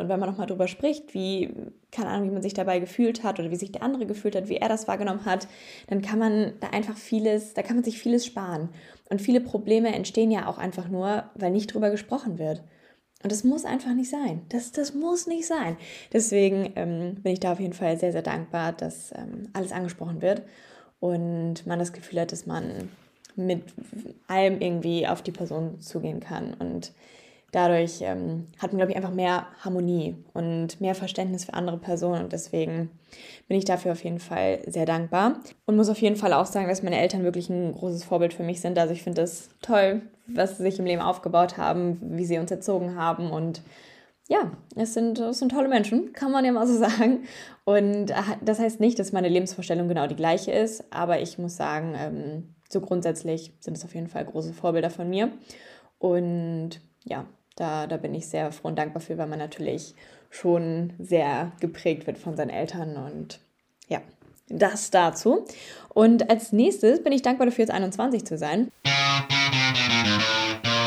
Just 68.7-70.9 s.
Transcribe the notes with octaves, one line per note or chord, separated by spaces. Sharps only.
C#3
C#3
C3
B2
A#2
G#2
A2
A#2